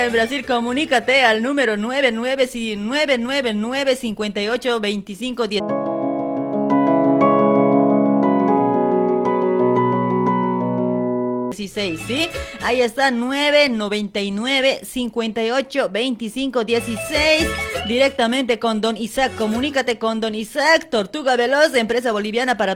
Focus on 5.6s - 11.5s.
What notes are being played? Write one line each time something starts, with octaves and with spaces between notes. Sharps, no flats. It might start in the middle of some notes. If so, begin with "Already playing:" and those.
Already playing: E3 G#3
C#3 C#5
E3
C#3
E3
C#3
G#3
C#3 B4
E3
C#3
G#3 C#5
G#3
C#3
C#3
G#3
G#3
F#3 B4
F#3
G#4
B2
B2
F#3
F#3
F#3 B4
F#3
B2
B2 B4
F#3
F#3
F#3 B4
F#3
B2
B2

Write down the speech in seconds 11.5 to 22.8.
16, ¿sí? Ahí está 999 58 25 16 directamente con Don Isaac. Comunícate con Don Isaac, Tortuga Veloz, empresa boliviana para